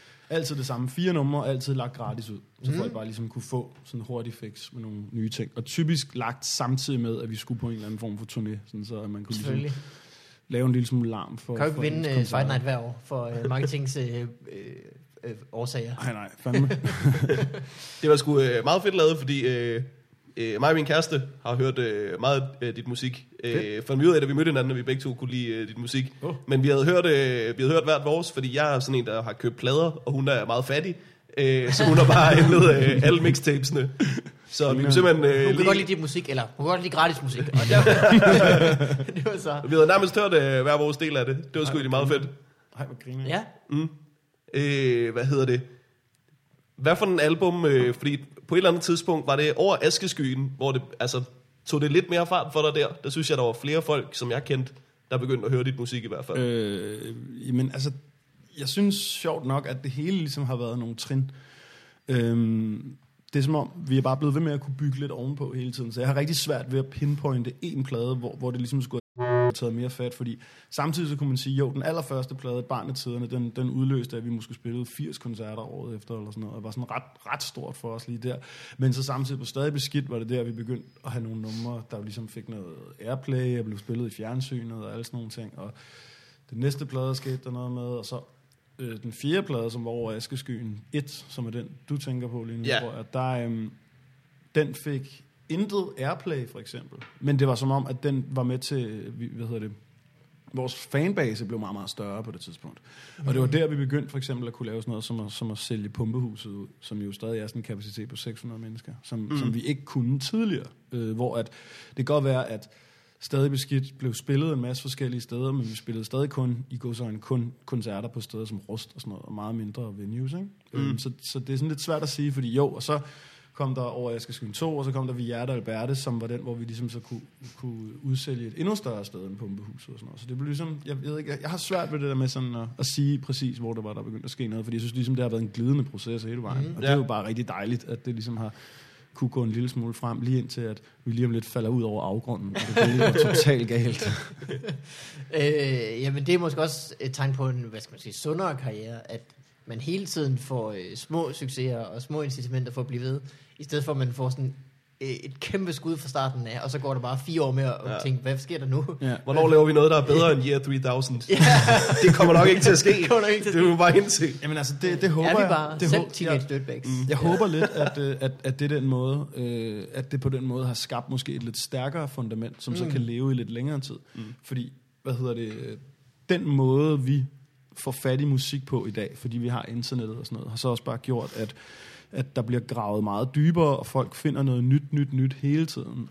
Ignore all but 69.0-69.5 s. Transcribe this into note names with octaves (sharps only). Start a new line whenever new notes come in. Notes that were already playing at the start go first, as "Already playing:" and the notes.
B2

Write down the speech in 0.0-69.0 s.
altid det samme. Fire numre, altid lagt gratis ud. Så folk bare ligesom kunne få sådan en hurtig fix med nogle nye ting. Og typisk lagt samtidig med, at vi skulle på en eller anden form for turné, sådan så at man kunne ligesom lave en lille smule larm for... Kan jo ikke for vinde koncerter. Fight Night hver år for øh, marketings øh, øh, øh, årsager. Nej, nej, fandme. Det var sgu øh, meget fedt lavet, fordi øh, øh, mig og min kæreste har hørt øh, meget af dit musik. Øh, fandt vi ud af, da vi mødte hinanden, at vi begge to kunne lide øh, dit musik. Åh. Men vi havde, hørt, øh, vi havde hørt hvert vores, fordi jeg er sådan en, der har købt plader, og hun er meget fattig. Øh, så hun har bare hentet øh, alle mixtapesene. Så vi kunne simpelthen øh, Hun kan lige, godt lide dit musik, eller hun kan godt lide gratis musik. Og det, var, det var så... vi havde nærmest hørt øh, hver vores del af det. Det var sgu egentlig meget fedt. Ej, hvor griner Ja, Øh, hvad hedder det? Hvad for en album? Øh, fordi på et eller andet tidspunkt var det over Askeskyen, hvor det altså tog det lidt mere fart for dig der. Der synes jeg, der var flere folk, som jeg kendte, der begyndte at høre dit musik i hvert fald. Øh. Jamen, altså, jeg synes sjovt nok, at det hele ligesom har været nogle trin. Øhm, det er som om, vi er bare blevet ved med at kunne bygge lidt ovenpå hele tiden. Så jeg har rigtig svært ved at pinpointe en plade, hvor, hvor det ligesom skulle